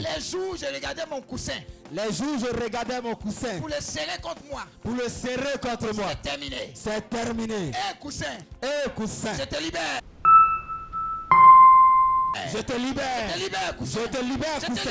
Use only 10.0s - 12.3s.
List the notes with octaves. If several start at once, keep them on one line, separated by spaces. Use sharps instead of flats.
E6
C6